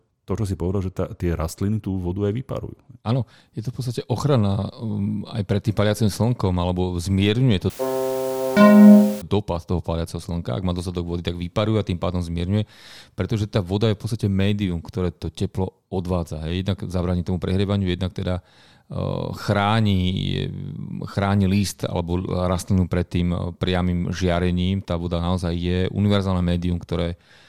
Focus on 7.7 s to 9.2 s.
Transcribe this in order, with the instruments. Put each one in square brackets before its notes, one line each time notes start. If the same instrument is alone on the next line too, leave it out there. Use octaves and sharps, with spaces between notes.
[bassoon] C3
[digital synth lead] G#3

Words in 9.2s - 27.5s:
dopad toho paliaceho slnka. Ak má dostatok vody, tak vyparuje a tým pádom zmierňuje, pretože tá voda je v podstate médium, ktoré to teplo odvádza. Hej. Jednak zabráni tomu prehrievaniu, jednak teda chráni, chráni list alebo rastlinu pred tým uh, priamým žiarením. Tá voda naozaj je univerzálne médium, ktoré